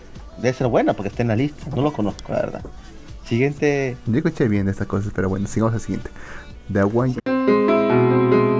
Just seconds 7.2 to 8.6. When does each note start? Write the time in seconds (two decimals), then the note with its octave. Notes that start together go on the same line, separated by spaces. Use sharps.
7.26 C4
7.47 G#3
7.68 E4
7.89 B2
8.10 C4
8.32 G#3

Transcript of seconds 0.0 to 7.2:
debe ser bueno porque está en la lista. No lo conozco, la verdad. Siguiente. Yo escuché bien estas cosas, pero bueno, sigamos al siguiente. The Wine Sí.